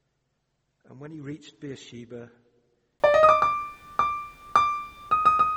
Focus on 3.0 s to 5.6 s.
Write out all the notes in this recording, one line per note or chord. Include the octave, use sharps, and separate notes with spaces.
D5
D#5
D#6
D6
D6
D6
D6
D#6
D#6
D#6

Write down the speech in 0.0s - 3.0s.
And when he reached Beersheba,